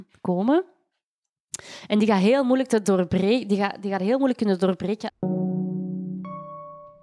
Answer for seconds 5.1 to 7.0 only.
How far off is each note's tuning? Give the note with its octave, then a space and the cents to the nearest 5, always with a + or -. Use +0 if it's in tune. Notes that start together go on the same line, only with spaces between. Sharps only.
D#3 +5 F#3 -5 C#4 +0
D5 +0 C#6 +0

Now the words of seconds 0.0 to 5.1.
komen en die gaat heel moeilijk, te doorbreken, die gaat, die gaat heel moeilijk kunnen doorbreken